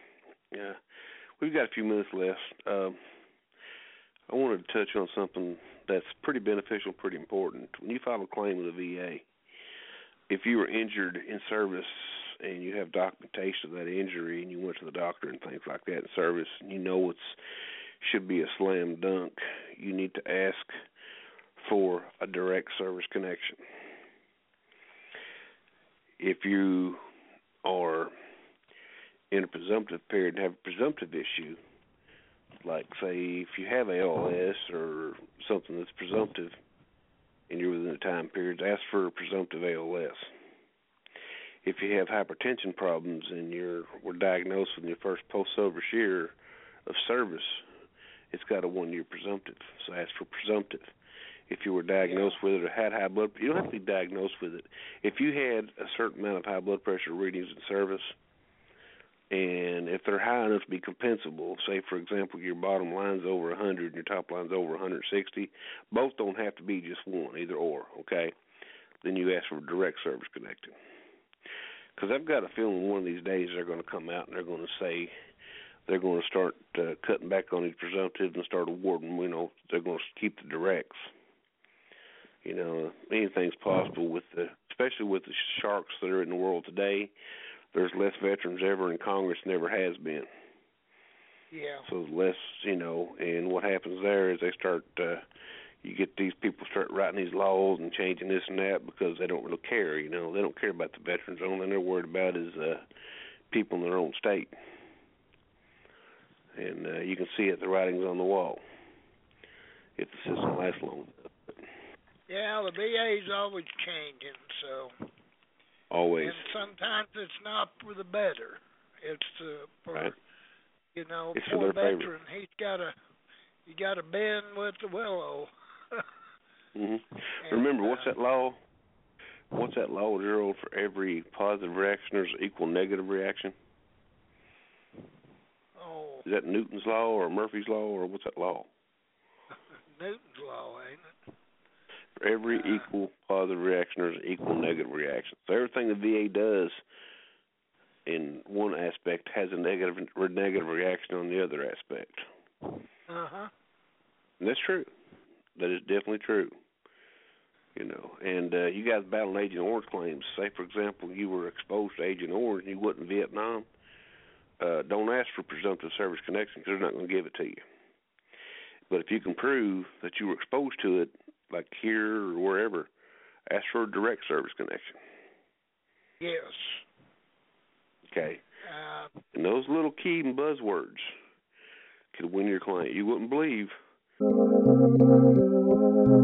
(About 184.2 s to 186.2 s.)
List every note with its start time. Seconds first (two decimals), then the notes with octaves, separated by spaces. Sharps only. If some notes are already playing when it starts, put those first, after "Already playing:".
Already playing: G#3 C4
184.30 A#3
184.66 C3
185.00 A#3 C4
185.36 G3
185.71 G#3
186.06 C3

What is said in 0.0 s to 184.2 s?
yeah, we've got a few minutes left. Um, I wanted to touch on something that's pretty beneficial, pretty important. When you file a claim with the VA, if you were injured in service and you have documentation of that injury and you went to the doctor and things like that in service and you know it's should be a slam dunk, you need to ask for a direct service connection. If you are in a presumptive period and have a presumptive issue, like say if you have ALS or something that's presumptive and you're within the time periods, ask for a presumptive ALS. If you have hypertension problems and you're were diagnosed with your first post service year of service, it's got a one year presumptive. So ask for presumptive. If you were diagnosed with it or had high blood you don't have to be diagnosed with it. If you had a certain amount of high blood pressure readings in service and if they're high enough to be compensable, say for example your bottom line's over 100 and your top line's over 160, both don't have to be just one, either or, okay? Then you ask for direct service connecting. Because I've got a feeling one of these days they're going to come out and they're going to say they're going to start uh, cutting back on these presumptives and start awarding. You know, they're going to keep the directs. You know, anything's possible with the, especially with the sharks that are in the world today. There's less veterans ever in Congress than ever has been. Yeah. So less, you know, and what happens there is they start. uh You get these people start writing these laws and changing this and that because they don't really care. You know, they don't care about the veterans. The only thing they're worried about is uh people in their own state and uh, you can see it the writings on the wall if the system lasts long. Yeah, the VA's always changing, so Always. and sometimes it's not for the better. It's uh, for Right. you know, It's for poor veteran. He's got to you got to bend with the willow. mm-hmm. And, Remember, what's uh, that law? What's that law, Gerald? For every positive reaction, there's equal negative reaction. Oh, Is that Newton's law or Murphy's law or what's that law? Newton's law, ain't it? For every Uh. equal positive reaction, there's an equal negative reaction. So everything the VA does in one aspect has a negative or negative reaction on the other aspect. Uh huh. And that's true. That is definitely true. You know, and uh, you guys battling Agent Orange claims. Say, for example, you were exposed to Agent Orange and you went in Vietnam. Uh, don't ask for presumptive service connection because they're not going to give it to you. But if you can prove that you were exposed to it, like here or wherever, ask for a direct service connection. Yes. Okay. Uh, And those little key buzzwords could win your client. You wouldn't believe,